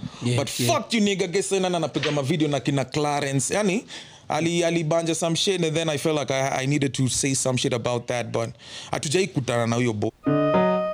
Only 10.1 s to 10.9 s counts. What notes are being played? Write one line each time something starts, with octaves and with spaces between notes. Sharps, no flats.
D3 D#5
F#3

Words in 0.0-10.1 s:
Yeah, but yeah. fuck you nigga gesenana anapiga mavideo na kina clarence? Yani ali alibanja some shit and then i felt like I, i needed to say some shit about that but hatujai kutana na huyo